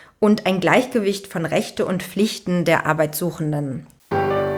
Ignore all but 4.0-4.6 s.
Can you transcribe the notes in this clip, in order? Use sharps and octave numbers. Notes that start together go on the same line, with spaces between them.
G1 G2 D3 G3 G4
D5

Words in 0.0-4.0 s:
und ein Gleichgewicht von Rechte und Pflichten der Arbeitssuchenden